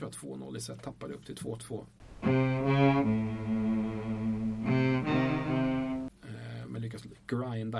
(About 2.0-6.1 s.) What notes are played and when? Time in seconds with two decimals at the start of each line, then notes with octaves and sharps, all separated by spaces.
2.24 C3
2.65 C#3
3.05 A2
4.66 C3
5.05 C3 D#3
5.46 C3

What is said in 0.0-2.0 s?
tror jag 2-0 i set, tappade upp till 2-2.